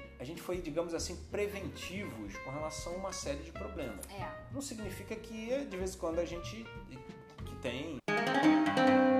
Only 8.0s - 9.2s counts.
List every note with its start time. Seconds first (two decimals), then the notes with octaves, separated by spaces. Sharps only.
8.08 G#3
8.17 A#3
8.27 C4
8.34 C#4
8.43 G2 D#4
8.66 G2
8.77 C4
8.87 G2